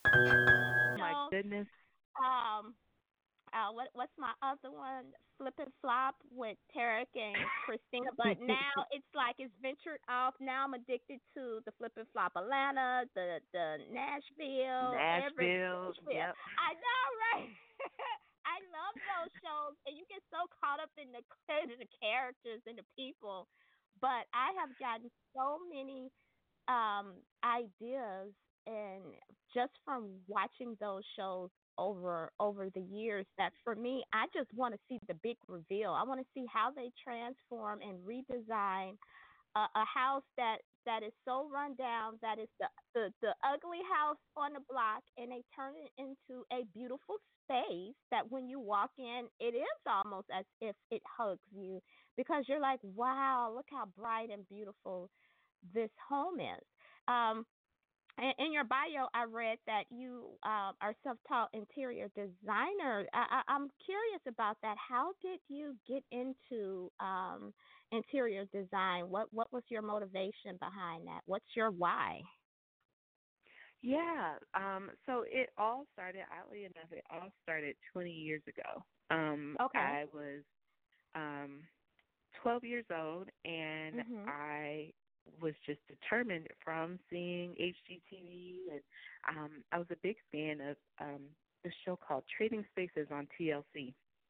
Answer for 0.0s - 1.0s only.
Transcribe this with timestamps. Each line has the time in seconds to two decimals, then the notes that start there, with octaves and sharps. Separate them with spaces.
0.05 G#6
0.13 B2 G6
0.30 G6
0.47 G#6